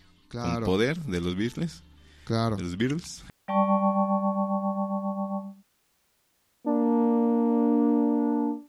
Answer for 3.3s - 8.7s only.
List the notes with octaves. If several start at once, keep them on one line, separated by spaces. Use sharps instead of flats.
G3 D5 G5 A5 C#6
A#3 D4